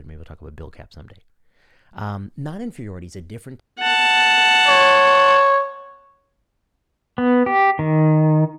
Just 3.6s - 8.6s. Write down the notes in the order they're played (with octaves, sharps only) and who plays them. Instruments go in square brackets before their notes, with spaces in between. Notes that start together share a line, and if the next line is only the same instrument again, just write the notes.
[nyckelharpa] F#5 A5
[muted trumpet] C#5
[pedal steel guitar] B3
G4
D#3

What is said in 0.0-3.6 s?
Maybe we'll talk about BILCAP someday. Um, non inferiority is a different